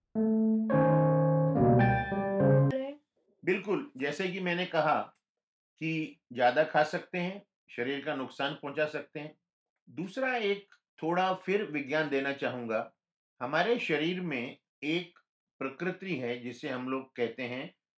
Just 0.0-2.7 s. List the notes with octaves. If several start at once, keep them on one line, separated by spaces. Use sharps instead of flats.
A3
D#3 C#4 C5 C#5
C#2 B2 G3 A#3
G5 A6
G3
C#3 C5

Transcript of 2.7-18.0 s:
रहे हैं? बिल्कुल, जैसे कि मैंने कहा कि ज़्यादा खा सकते हैं, शरीर का नुकसान पहुँचा सकते हैं। दूसरा एक थोड़ा फिर विज्ञान देना चाहूँगा, हमारे शरीर में एक प्रकृति है जिसे हम लोग कहते हैं